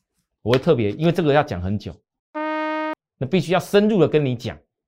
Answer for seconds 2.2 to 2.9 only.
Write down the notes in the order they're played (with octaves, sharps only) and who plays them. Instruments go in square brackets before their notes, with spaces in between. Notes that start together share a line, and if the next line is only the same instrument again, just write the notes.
[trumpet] D#4